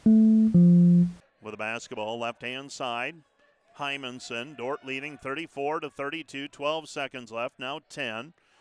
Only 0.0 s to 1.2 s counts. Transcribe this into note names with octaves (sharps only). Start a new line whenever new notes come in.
A3
F3